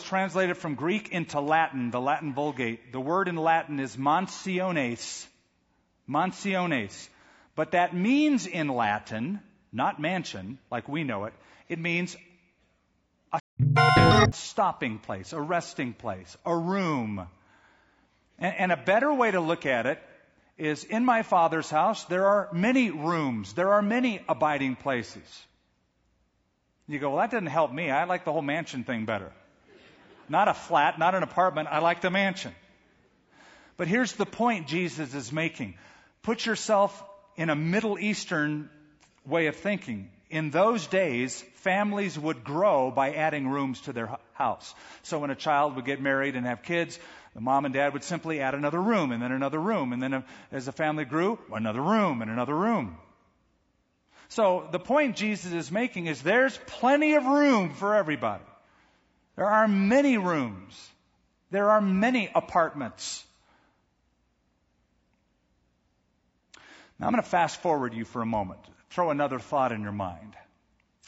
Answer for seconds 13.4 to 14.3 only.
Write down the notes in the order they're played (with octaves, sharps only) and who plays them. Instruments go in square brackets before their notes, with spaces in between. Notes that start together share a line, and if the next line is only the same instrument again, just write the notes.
[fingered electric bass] B2 D3
[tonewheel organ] A#4 [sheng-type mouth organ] F5 F#5 C6
[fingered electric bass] G1 C4 [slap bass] A2 C3 [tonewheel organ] E3
[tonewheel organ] A3 G#4 A#6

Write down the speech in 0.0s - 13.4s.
translated from Greek into Latin, the Latin Vulgate, the word in Latin is mansiones. Mansiones. But that means in Latin, not mansion, like we know it, it means a